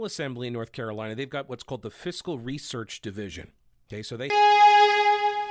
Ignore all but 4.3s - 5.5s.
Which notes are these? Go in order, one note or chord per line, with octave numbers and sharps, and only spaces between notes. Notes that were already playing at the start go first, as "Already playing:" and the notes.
Already playing: G#4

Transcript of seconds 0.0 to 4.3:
assembly in north carolina. They've got what's called the fiscal research division. Okay so they